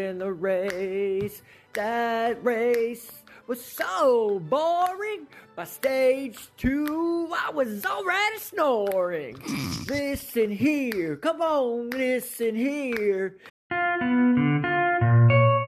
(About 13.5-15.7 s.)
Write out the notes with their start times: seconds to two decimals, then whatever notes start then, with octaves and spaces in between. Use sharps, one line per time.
13.71 F4
14.01 B3
14.37 D3
14.64 F4
15.01 A#2
15.30 C#5